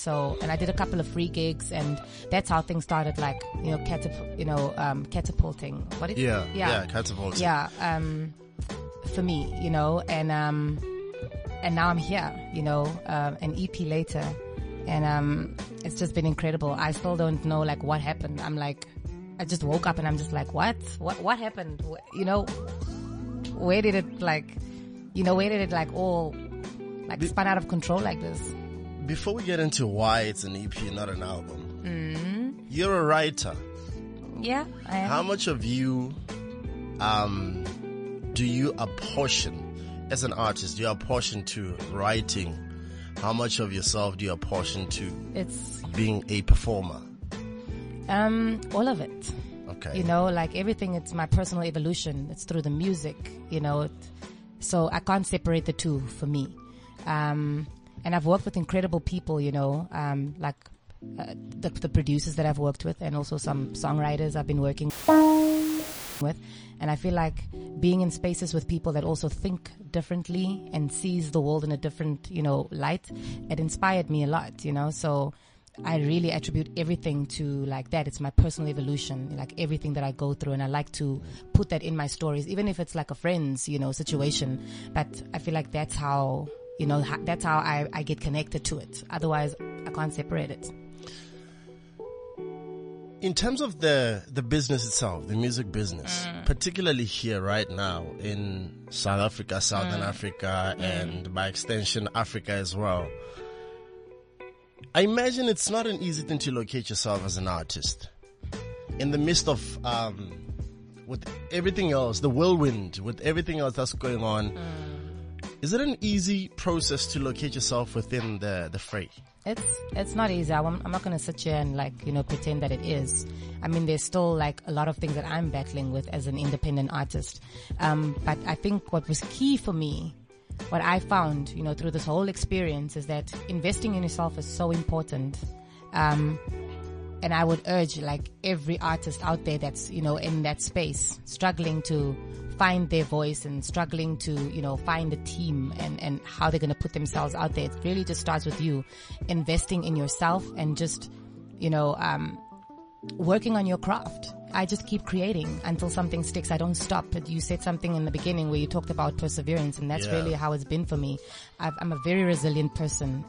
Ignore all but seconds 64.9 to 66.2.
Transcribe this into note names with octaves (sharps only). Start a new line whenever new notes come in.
D#4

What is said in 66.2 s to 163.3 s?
with. And I feel like being in spaces with people that also think differently and sees the world in a different, you know, light, it inspired me a lot, you know, so I really attribute everything to like that. It's my personal evolution, like everything that I go through. And I like to put that in my stories, even if it's like a friend's, you know, situation. But I feel like that's how, you know, that's how I, I get connected to it. Otherwise, I can't separate it. In terms of the the business itself, the music business, Mm. particularly here right now in South Africa, Southern Mm. Africa, and by extension Africa as well. I imagine it's not an easy thing to locate yourself as an artist in the midst of um, with everything else, the whirlwind, with everything else that's going on. Mm. Is it an easy process to locate yourself within the the fray? It's it's not easy. I'm, I'm not going to sit here and like you know pretend that it is. I mean, there's still like a lot of things that I'm battling with as an independent artist. Um, but I think what was key for me, what I found, you know, through this whole experience, is that investing in yourself is so important. Um, and I would urge like every artist out there that's, you know, in that space, struggling to find their voice and struggling to, you know, find a team and, and how they're going to put themselves out there. It really just starts with you investing in yourself and just, you know, um, working on your craft. I just keep creating until something sticks. I don't stop. But you said something in the beginning where you talked about perseverance and that's Yeah. really how it's been for me. I've, I'm a very resilient person.